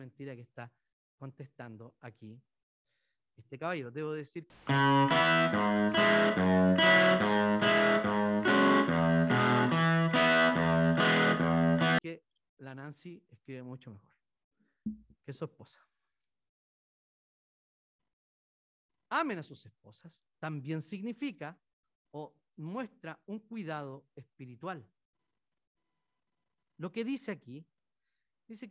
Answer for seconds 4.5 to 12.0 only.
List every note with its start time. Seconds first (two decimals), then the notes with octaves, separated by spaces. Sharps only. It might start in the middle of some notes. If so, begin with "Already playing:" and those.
4.69 C#3
5.11 E3 B3 E4
5.53 G#2
5.94 G#3 E4
6.37 F#2
6.78 F#3 E4
7.20 G#2
7.62 G#3 E4
8.04 G#2
8.45 G#3 C#4 F#4
8.88 E2
9.30 B2 G#3
9.72 E3
10.14 B3 E4
10.55 E2
10.98 E3 G#3 B3
11.40 E2
11.81 E3 B3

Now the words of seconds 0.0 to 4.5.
mentira que está contestando aquí este caballero. Debo decir